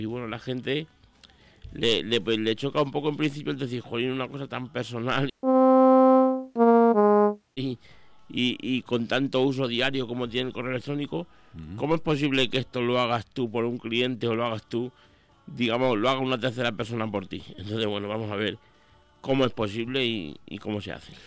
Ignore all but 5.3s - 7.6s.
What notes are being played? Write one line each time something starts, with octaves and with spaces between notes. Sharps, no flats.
C4
A#3
G#3